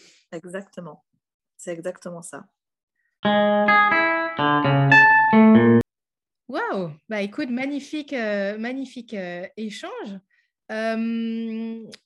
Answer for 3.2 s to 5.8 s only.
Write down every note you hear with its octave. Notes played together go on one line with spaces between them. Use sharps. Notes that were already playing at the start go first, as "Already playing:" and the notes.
G#3
G#4
E4
D3
C#3
A5
A3
A#2